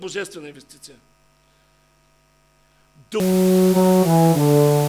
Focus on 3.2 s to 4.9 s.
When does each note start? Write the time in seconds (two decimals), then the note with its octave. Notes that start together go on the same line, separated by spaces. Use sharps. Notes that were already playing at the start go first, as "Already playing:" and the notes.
Already playing: F#3
3.74 F#3
4.05 E3
4.35 D3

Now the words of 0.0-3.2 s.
божествена инвестиция. Да